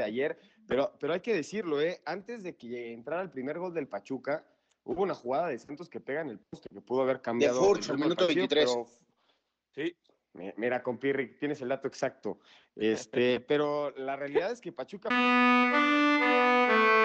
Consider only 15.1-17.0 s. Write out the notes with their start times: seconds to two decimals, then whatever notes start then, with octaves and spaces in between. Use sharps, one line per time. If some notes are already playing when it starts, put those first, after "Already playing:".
Already playing: B3
15.72 D4
16.20 B3
16.68 A3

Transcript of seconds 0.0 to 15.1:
ayer. Pero, pero hay que decirlo, ¿eh? antes de que entrara el primer gol del Pachuca, hubo una jugada de Santos que pega en el poste, que pudo haber cambiado. De Furch, el minuto 23. sí. Mira, compirri, tienes el dato exacto. Este, pero la realidad es que Pachuca